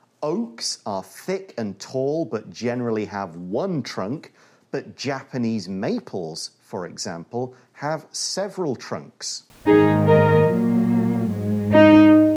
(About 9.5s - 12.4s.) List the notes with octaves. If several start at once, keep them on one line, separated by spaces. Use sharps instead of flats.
G#2 D#3 A#3 D#4 G#4
A#4 D#5
A#2 F#3 A#3
G#2 G#3
D#4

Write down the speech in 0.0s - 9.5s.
Oaks are thick and tall, but generally have one trunk, but Japanese maples, for example, have several trunks.